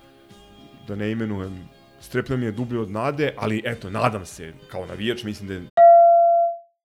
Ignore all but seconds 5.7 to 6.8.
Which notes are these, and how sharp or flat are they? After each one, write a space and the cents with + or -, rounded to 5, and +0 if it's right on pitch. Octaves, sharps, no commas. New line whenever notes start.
F5 -40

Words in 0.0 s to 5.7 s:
da ne imenujem strepna mi je dublje od nade, ali eto, nadam se, kao navijač, mislim da je,